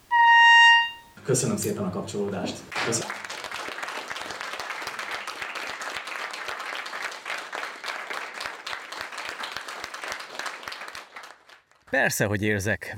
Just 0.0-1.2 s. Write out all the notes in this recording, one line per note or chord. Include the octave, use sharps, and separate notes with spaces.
A#5